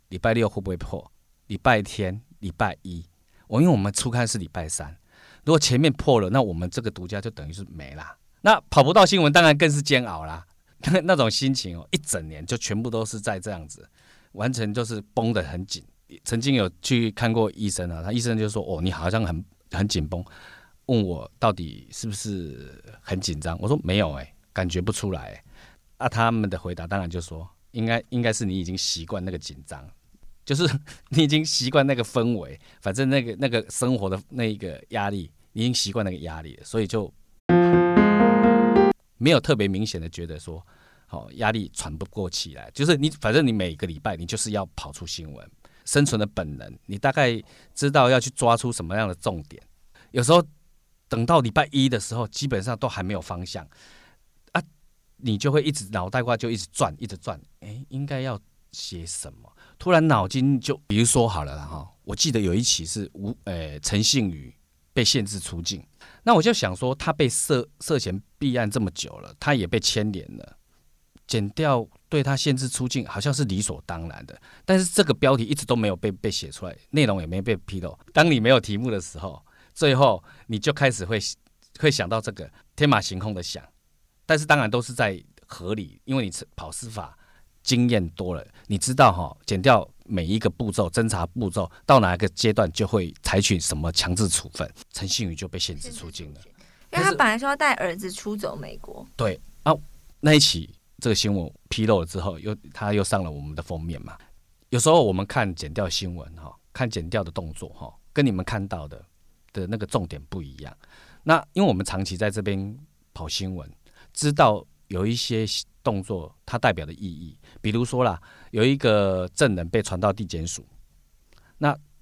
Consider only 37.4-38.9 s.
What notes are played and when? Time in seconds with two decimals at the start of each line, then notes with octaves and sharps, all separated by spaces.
37.49 F3
37.73 F3
37.97 G#3
38.20 A#3
38.43 A#3
38.76 G4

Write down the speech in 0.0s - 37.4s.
礼拜六会不会破？礼拜天、礼拜一，我因为我们初刊是礼拜三，如果前面破了，那我们这个独家就等于是没了。那跑不到新闻，当然更是煎熬啦。那那种心情哦，一整年就全部都是在这样子，完全就是绷得很紧。曾经有去看过医生啊，他医生就说：“哦，你好像很很紧绷。”问我到底是不是很紧张？我说没有哎、感觉不出来、欸。啊，他们的回答当然就说，应该应该是你已经习惯那个紧张，就是你已经习惯那个氛围，反正那个那个生活的那一个压力，你已经习惯那个压力了，所以就